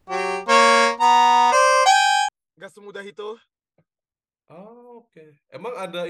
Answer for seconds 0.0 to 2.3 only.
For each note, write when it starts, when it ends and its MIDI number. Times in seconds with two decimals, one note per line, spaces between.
0.10 0.38 54
0.10 0.38 67
0.49 0.89 58
0.49 0.89 73
1.00 1.49 59
1.00 1.49 82
1.52 1.83 72
1.52 1.83 74
1.86 2.26 79
1.86 2.26 80